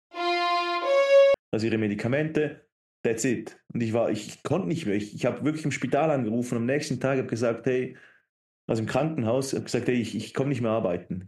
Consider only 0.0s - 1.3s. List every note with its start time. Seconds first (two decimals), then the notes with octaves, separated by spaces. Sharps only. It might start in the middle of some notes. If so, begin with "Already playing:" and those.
0.16 F4
0.84 C#5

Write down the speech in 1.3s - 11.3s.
also Ihre Medikamente, that's it. Und ich war, ich, ich konnte nicht mehr. Ich, ich habe wirklich im Spital angerufen am nächsten Tag, habe gesagt, hey, also im Krankenhaus, habe gesagt, hey, ich, ich komme nicht mehr arbeiten.